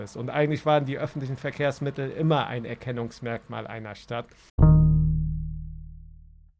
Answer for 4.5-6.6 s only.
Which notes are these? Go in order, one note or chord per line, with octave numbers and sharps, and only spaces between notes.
D1 D#3